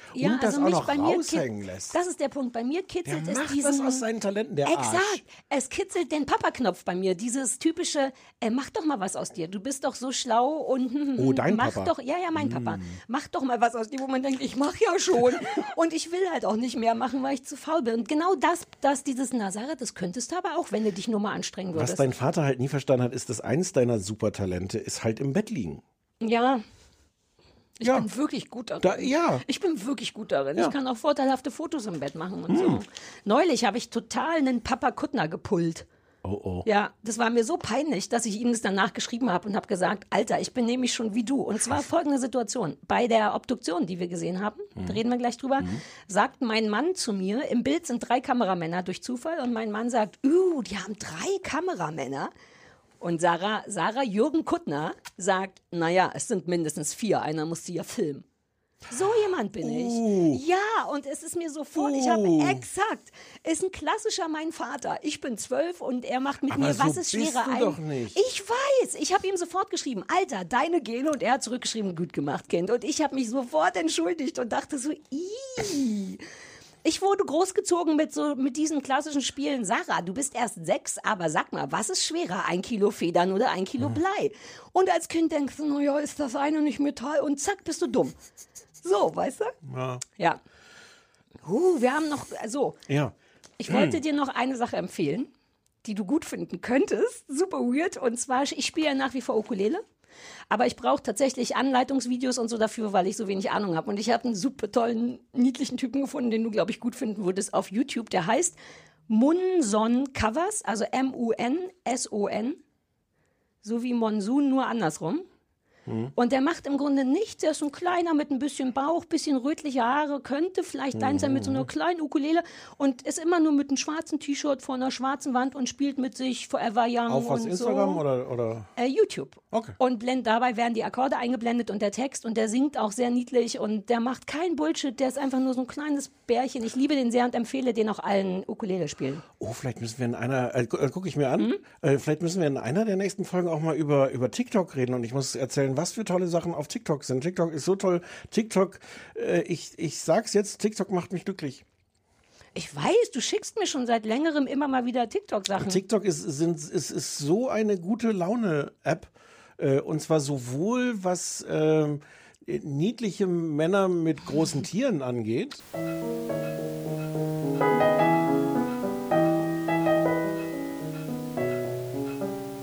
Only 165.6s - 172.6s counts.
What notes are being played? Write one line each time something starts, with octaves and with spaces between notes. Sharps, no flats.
E3 C#5 E5
A#3
D#3 C#5 E5
D#3
D#3
D#3
C#3
G#4 B4
B3
D#5 G5
E3 E5 G#5
C#3
B3
G3
E3 D#5 G5
E3
E3 E5 G#5
D#5 G5
E3
B4 D#5
G3
C#4
D#3
B3
B2 C#5 E5
B2
C#3
G3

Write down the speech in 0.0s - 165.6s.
Ja, und das also auch mich noch bei mir raushängen lässt. Das ist der Punkt. Bei mir kitzelt Der es macht diesen. was aus seinen Talenten, der Exakt. Arsch. Es kitzelt den Papa-Knopf bei mir. Dieses typische, äh, mach doch mal was aus dir. Du bist doch so schlau und hm, Oh, dein mach Papa. doch, ja, ja, mein Hm. Papa. Mach doch mal was aus dir, wo man denkt, ich mach ja schon. und ich will halt auch nicht mehr machen, weil ich zu faul bin. Und genau das, das dieses Nazareth, das könntest du aber auch, wenn du dich nur mal anstrengen Was würdest. dein Vater halt nie verstanden hat, ist, dass eins deiner Supertalente ist halt im Bett liegen. Ja. Ich Ja. bin wirklich gut darin. Da- ja. Ich bin wirklich gut darin. Ja. Ich kann auch vorteilhafte Fotos im Bett machen und Hm. so. Neulich habe ich total einen Papa Kuttner gepullt. Oh, oh. Ja, das war mir so peinlich, dass ich ihm das danach geschrieben habe und habe gesagt, Alter, ich bin nämlich schon wie du. Und zwar folgende Situation. Bei der Obduktion, die wir gesehen haben, Mhm. da reden wir gleich drüber, sagt mein Mann zu mir, im Bild sind drei Kameramänner durch Zufall und mein Mann sagt, uh, die haben drei Kameramänner. Und Sarah, Sarah Jürgen Kuttner sagt, naja, es sind mindestens vier, einer muss sie ja filmen. So jemand bin ich. Ja, und es ist mir sofort, ich habe Uh. exakt, ist ein klassischer mein Vater. Ich bin zwölf und er macht mit Aber mir, so was ist schwerer? ein- doch nicht. Ich weiß, ich habe ihm sofort geschrieben, Alter, deine Gene und er hat zurückgeschrieben, gut gemacht, Kind. Und ich habe mich sofort entschuldigt und dachte so, ih. Ich wurde großgezogen mit so mit diesen klassischen Spielen. Sarah, du bist erst sechs, aber sag mal, was ist schwerer, ein Kilo Federn oder ein Kilo Blei? Und als Kind denkst du, naja, ist das eine nicht Metall? Und zack, bist du dumm. So, weißt du? Ja. Ja. Uh, wir haben noch, also, ja. ich wollte dir noch eine Sache empfehlen, die du gut finden könntest. Super weird. Und zwar, ich spiele ja nach wie vor Ukulele. Aber ich brauche tatsächlich Anleitungsvideos und so dafür, weil ich so wenig Ahnung habe. Und ich habe einen super tollen, niedlichen Typen gefunden, den du, glaube ich, gut finden würdest auf YouTube. Der heißt Munson Covers, also M-U-N-S-O-N. So wie Monsun, nur andersrum. Mhm. Und der macht im Grunde nichts. Der ist so ein kleiner mit ein bisschen Bauch, bisschen rötliche Haare, könnte vielleicht dein sein mit so einer kleinen Ukulele und ist immer nur mit einem schwarzen T-Shirt vor einer schwarzen Wand und spielt mit sich Forever Young Auf was, und Instagram so. oder, oder? Äh, YouTube. Okay. Und blend, dabei werden die Akkorde eingeblendet und der Text und der singt auch sehr niedlich und der macht kein Bullshit, der ist einfach nur so ein kleines Bärchen. Ich liebe den sehr und empfehle den auch allen Ukulele spielen. Oh, vielleicht müssen wir in einer, äh, äh, gucke ich mir an, Mhm. äh, vielleicht müssen wir in einer der nächsten Folgen auch mal über, über TikTok reden und ich muss erzählen, was für tolle Sachen auf TikTok sind. TikTok ist so toll. TikTok, äh, ich, ich sag's jetzt, TikTok macht mich glücklich. Ich weiß, du schickst mir schon seit längerem immer mal wieder TikTok-Sachen. TikTok ist, sind, ist, ist so eine gute Laune-App. Äh, und zwar sowohl was ähm, niedliche Männer mit großen Tieren angeht.